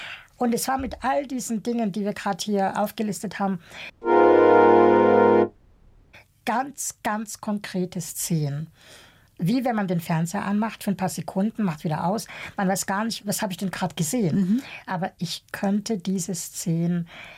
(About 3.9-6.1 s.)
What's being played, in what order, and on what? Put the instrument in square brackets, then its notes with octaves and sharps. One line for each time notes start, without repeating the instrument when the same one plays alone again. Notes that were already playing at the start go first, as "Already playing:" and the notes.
[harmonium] G#2 G#3 B3 F4 A#4